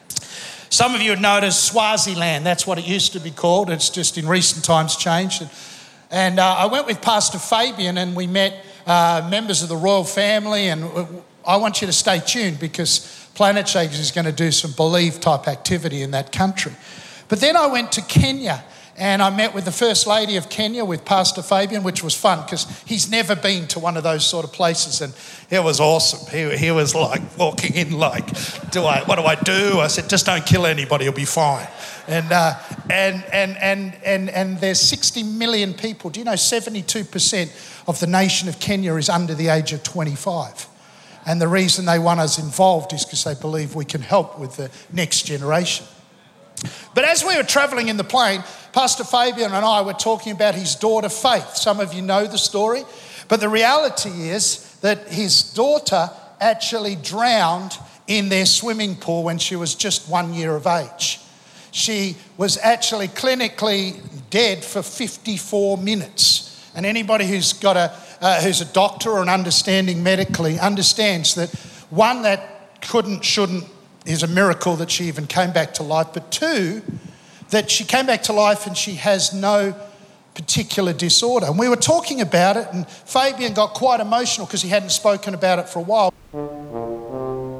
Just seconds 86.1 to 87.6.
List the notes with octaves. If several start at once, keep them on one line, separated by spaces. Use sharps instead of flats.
D3
A#2
C3